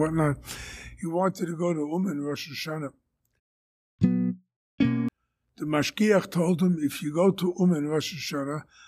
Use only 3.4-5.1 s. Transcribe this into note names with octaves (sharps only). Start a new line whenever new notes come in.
A#2 F#3 B3
B2 A#3 C#4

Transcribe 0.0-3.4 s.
whatnot. He wanted to go to Uman Rosh Hashanah.